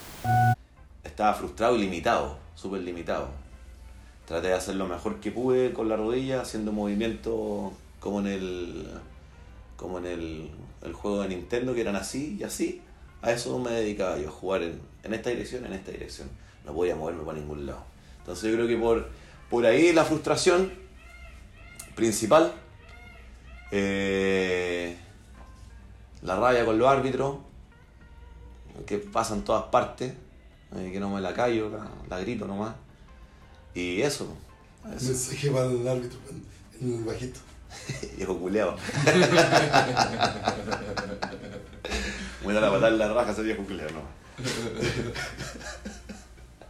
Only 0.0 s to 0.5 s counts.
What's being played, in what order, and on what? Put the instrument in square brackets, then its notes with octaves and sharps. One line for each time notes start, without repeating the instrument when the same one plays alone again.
[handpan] A#2 F#5